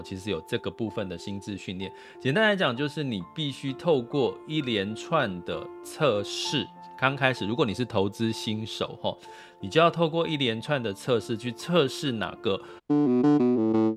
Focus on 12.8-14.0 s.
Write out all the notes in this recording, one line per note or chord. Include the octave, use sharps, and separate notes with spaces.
D3
B2
D3
B2
A2
A2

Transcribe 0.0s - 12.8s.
其实有这个部分的心智训练。简单来讲，就是你必须透过一连串的测试。刚开始，如果你是投资新手哈，你就要透过一连串的测试去测试哪个